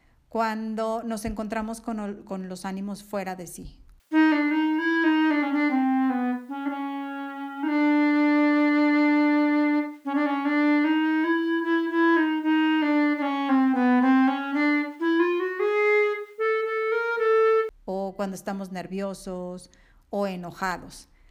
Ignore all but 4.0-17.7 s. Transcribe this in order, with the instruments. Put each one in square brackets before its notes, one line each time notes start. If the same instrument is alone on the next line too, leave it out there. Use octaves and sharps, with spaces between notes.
[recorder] D#4
D4
D#4
E4
D#4
D4
C#4
D4
C4
B3
C#4
D4
C#4
D#4
D4
C#4
D4
C#4
D4
D#4
E4
E4
E4
D#4
D#4
D4
D4
C#4
C4
B3
C4
C#4
D4
E4
F4
F#4
G#4
A4
A4
A#4
A4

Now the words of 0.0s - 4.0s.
cuando nos encontramos con, los ánimos fuera de sí